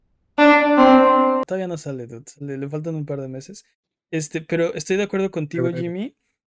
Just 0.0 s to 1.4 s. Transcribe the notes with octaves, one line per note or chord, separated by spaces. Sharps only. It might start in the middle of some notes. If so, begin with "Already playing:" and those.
D4
C4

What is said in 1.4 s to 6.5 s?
Todavía no sale, dude. Le, faltan un par de meses. Este, pero estoy de acuerdo contigo, Jimmy.